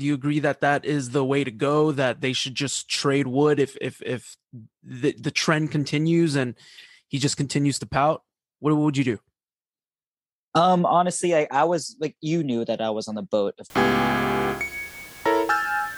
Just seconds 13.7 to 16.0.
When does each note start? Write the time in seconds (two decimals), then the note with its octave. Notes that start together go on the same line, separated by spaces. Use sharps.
13.75 C#2 A2 B3 G4 G#5 G#6
14.61 C#7
15.25 E4 A4 A#4 C#5 A#5
15.49 G#5 E6 F6 G6 A6